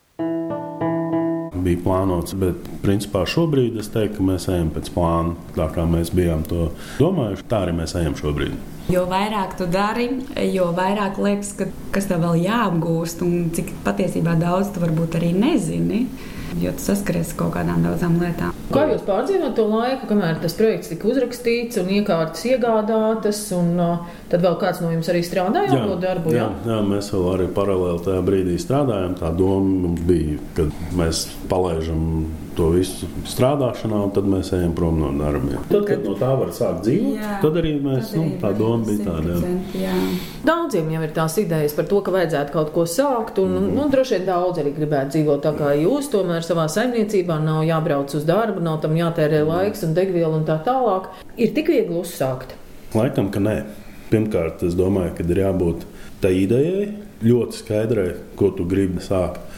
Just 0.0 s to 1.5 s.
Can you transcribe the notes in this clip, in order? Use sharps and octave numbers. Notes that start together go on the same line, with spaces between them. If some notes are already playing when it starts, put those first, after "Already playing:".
E3
D4
E3
E3